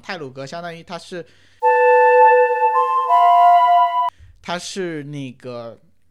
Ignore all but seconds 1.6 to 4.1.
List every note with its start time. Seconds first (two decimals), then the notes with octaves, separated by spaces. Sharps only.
1.63 B4 A5
2.74 C6
3.08 F5 B5